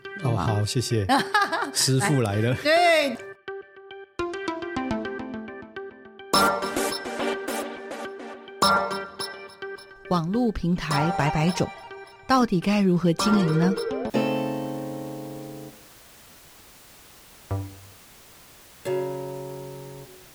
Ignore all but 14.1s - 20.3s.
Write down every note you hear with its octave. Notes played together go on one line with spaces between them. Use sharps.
C#3 A3 C4 D#4 A4
G2
C#3 F#3